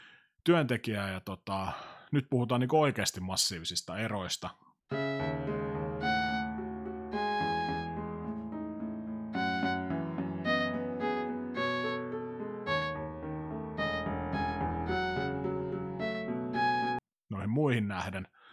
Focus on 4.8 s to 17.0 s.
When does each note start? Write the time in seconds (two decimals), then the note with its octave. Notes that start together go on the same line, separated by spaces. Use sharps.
4.91 C#3 E5
5.19 D#2
5.47 G#3
5.75 D#2
6.02 A2 F#5
6.30 A2
6.58 F#4
6.85 F#4
7.13 G#3 G#5
7.41 E2
7.69 E2
7.97 G#3
8.24 A2
8.52 D#4
8.80 A2
9.07 A2
9.35 F#2 F#5
9.63 F#2
9.90 E3
10.18 F#2
10.45 B3 D#5
10.74 B3
11.01 B3 G#4
11.28 B3
11.56 B2 C#5
11.84 A4
12.12 A4
12.40 G#3
12.67 D#2 C#5
12.95 D#2
13.23 D#3
13.51 A3
13.78 E1 D#5
14.06 E1
14.33 E1 G#5
14.61 E2
14.89 F#3 F#5
15.16 C#3
15.44 F#3
15.72 F#3
16.00 A3 E5
16.28 B2
16.54 B2 G#5
16.82 B2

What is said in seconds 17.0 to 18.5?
noihin muihin nähden,